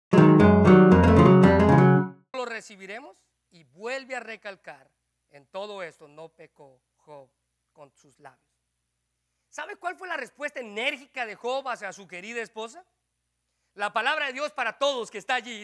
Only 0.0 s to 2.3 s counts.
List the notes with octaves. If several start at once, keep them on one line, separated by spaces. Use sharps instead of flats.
D#3 F#3 G#3
F#2 G#3
D#3 F#3 G3
F2 A#3
A#3
A3
C#3 F3
F#3
F2 G3
G#3
C#3 F3
F#3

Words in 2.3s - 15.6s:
lo recibiremos? Y vuelve a recalcar, en todo esto no pecó Job con sus labios. ¿Sabe cuál fue la respuesta enérgica de Job hacia su querida esposa? La palabra de Dios para todos que está allí